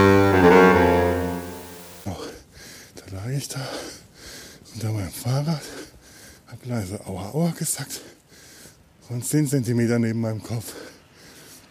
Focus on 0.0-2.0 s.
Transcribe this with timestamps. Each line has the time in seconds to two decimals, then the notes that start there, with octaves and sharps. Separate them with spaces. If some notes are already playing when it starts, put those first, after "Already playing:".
Already playing: G2
0.32 F#2
0.42 F2
0.51 F#2
0.74 F2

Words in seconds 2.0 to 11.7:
noch. Da lag ich da unter meinem Fahrrad, habe leise Aua Aua gesagt und 10 cm neben meinem Kopf